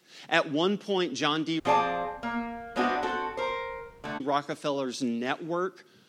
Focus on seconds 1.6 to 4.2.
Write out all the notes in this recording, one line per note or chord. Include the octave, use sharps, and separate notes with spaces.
F3 C4 G#4 D5 A5
A#3
G#3 B3 C4 D4 E4 F#4
C4 F#4 A4
A#4 C5
D3 A3